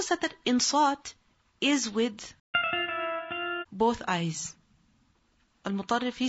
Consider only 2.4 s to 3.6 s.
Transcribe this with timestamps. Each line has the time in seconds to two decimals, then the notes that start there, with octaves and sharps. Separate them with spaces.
2.55 F5
2.64 E5
2.73 F4 F5
2.88 E4 E5
3.31 F4 F5